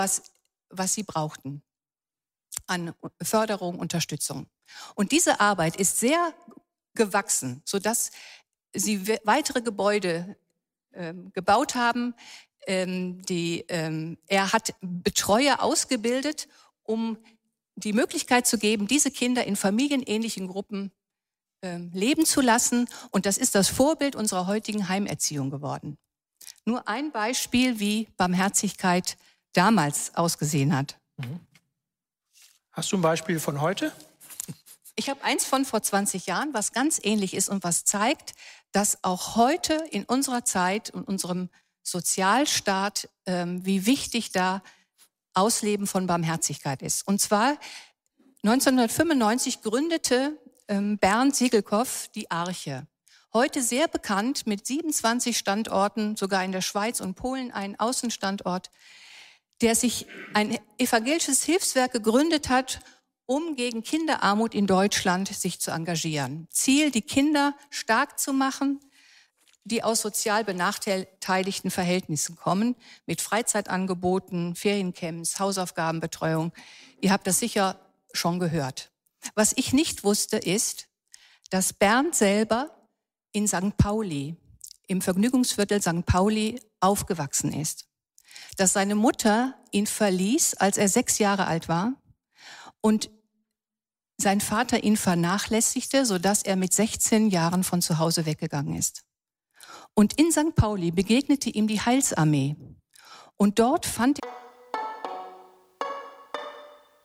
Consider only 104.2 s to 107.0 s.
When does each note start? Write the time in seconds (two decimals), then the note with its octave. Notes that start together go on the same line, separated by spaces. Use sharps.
104.23 B3
104.74 A4
105.05 F#3
105.81 C#5
106.34 D5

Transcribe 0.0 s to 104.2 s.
was, was sie brauchten an Förderung, Unterstützung. Und diese Arbeit ist sehr gewachsen, so dass sie weitere Gebäude äh, gebaut haben, ähm, die, ähm, er hat Betreuer ausgebildet, um die Möglichkeit zu geben, diese Kinder in familienähnlichen Gruppen ähm, leben zu lassen. Und das ist das Vorbild unserer heutigen Heimerziehung geworden. Nur ein Beispiel, wie Barmherzigkeit damals ausgesehen hat. Mhm. Hast du ein Beispiel von heute? Ich habe eins von vor 20 Jahren, was ganz ähnlich ist und was zeigt, dass auch heute in unserer Zeit und unserem Sozialstaat, ähm, wie wichtig da Ausleben von Barmherzigkeit ist. Und zwar 1995 gründete ähm, Bernd Siegelkopf die Arche. Heute sehr bekannt mit 27 Standorten, sogar in der Schweiz und Polen ein Außenstandort, der sich ein evangelisches Hilfswerk gegründet hat, um gegen Kinderarmut in Deutschland sich zu engagieren. Ziel, die Kinder stark zu machen, die aus sozial benachteiligten Verhältnissen kommen, mit Freizeitangeboten, Feriencamps, Hausaufgabenbetreuung. Ihr habt das sicher schon gehört. Was ich nicht wusste, ist, dass Bernd selber in St. Pauli, im Vergnügungsviertel St. Pauli aufgewachsen ist. Dass seine Mutter ihn verließ, als er sechs Jahre alt war und sein Vater ihn vernachlässigte, sodass er mit 16 Jahren von zu Hause weggegangen ist. Und in St. Pauli begegnete ihm die Heilsarmee. Und dort fand